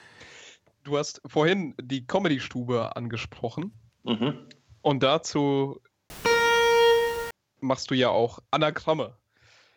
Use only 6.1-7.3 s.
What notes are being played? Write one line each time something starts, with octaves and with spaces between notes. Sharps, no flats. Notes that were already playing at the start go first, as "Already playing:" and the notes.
A#4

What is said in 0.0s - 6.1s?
Du hast vorhin die Comedy-Stube angesprochen. Mhm. Und dazu